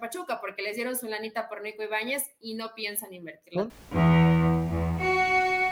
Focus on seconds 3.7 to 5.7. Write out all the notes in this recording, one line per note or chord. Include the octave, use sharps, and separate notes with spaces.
E2
E2
F#4